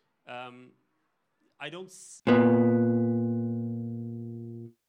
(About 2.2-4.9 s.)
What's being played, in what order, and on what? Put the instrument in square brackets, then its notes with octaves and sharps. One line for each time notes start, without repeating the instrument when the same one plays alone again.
[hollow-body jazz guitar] A#2 B3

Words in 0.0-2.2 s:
um, I don't.